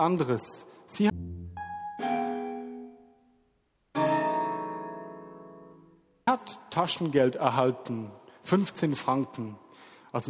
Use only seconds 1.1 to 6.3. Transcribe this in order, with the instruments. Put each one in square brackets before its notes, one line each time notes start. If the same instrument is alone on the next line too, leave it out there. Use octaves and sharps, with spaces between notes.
[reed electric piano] F2
G#5
[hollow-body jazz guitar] B3 G#4 F5 G5
[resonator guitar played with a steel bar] C#3 E3 F#3 A3 D#4